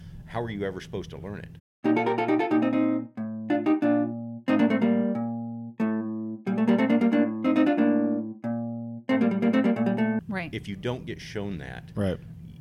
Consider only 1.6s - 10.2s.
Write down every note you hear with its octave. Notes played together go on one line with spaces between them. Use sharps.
A#2 D#4 G4
F4 A4
G4 A#4
F4 A4
D#4 G4
F4 A4
A#2 D#4 G4
C4 D#4
C4 D#4
A2
D4 F4
D#4 G4
A#2 D4 F4
A2 C4 D#4
A#3 D4
A3 C4
G3 A#3
A#2
A2 A3
A#2 G3
A3
G3 A#3
A3 C4
A#3 D4
G3 A#3
A2 A#3 D4
C4 D#4
C4 D#4
D4 F4
A2 A#3 D4
A#2
A2 A3 C4
G3 A#3
G3
G3 A#3
A3 C4
G3 A#3
A#2 A3
G3
A3